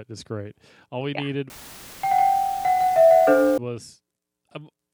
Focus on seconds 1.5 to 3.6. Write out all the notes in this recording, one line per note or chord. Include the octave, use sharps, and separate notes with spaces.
G5
F#5
G5
F#5
F#5
E5
F#5
D4 A4 C5